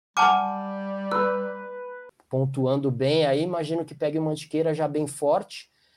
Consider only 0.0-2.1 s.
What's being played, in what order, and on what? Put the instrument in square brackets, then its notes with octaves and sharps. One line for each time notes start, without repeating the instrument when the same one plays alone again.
[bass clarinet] G3 [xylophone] F#5 G#5 F6 [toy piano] A5 D6
[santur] B4 [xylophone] E6